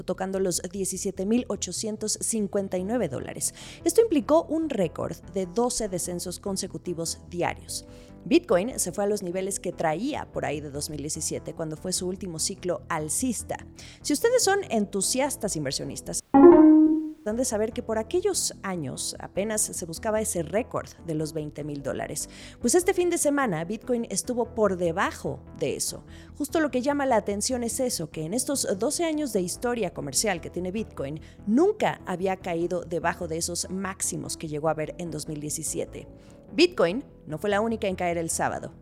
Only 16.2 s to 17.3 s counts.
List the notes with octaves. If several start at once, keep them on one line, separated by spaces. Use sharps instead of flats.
C#4
F4
D#4